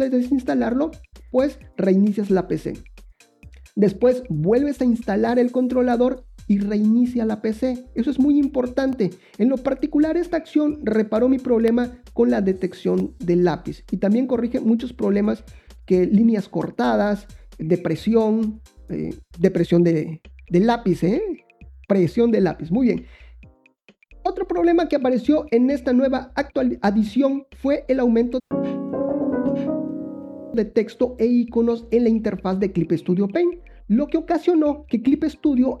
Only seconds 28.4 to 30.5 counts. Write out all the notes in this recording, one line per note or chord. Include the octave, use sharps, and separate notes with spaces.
E3 G3 B3 C#4 C#5
C5
C#4 C#5
D4 D5
C4 C5
B3 B4
D#3 G3 B3 C#4 C#5
D#4 D#5